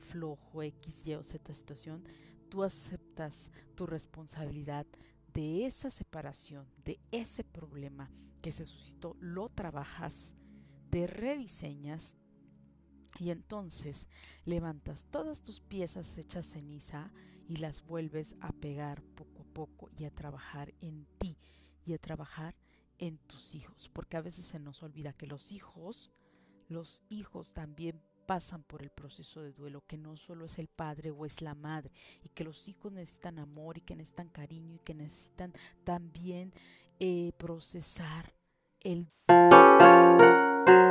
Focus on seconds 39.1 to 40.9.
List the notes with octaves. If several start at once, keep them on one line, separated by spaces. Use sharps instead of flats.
F3
C#4 G4 A4 B4
F3 F4 C#5
A#4 F#5
F#3 C5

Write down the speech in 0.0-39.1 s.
flojo, X, Y o Z situación, tú aceptas tu responsabilidad de esa separación, de ese problema que se suscitó, lo trabajas, te rediseñas y entonces levantas todas tus piezas hechas ceniza y las vuelves a pegar poco a poco y a trabajar en ti y a trabajar en tus hijos. Porque a veces se nos olvida que los hijos, los hijos también pasan por el proceso de duelo, que no solo es el padre o es la madre, y que los hijos necesitan amor y que necesitan cariño y que necesitan también eh, procesar el